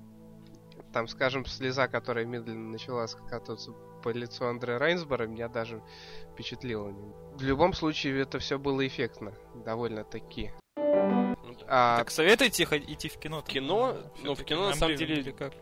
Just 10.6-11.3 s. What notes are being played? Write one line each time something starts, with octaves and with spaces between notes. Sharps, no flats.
D4
G3
B3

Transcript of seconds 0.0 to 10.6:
там, скажем, слеза, которая медленно начала скатываться по лицу Андрея Рейнсбора, меня даже впечатлила. В любом случае, это все было эффектно, довольно-таки.